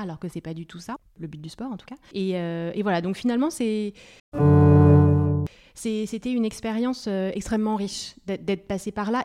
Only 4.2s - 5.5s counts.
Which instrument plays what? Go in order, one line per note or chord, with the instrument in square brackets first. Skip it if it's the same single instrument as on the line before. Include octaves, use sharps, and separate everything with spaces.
[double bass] F#2 D3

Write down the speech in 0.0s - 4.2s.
Alors que c'est pas du tout ça, le but du sport en tout cas. Et, euh, et voilà. Donc finalement, c'est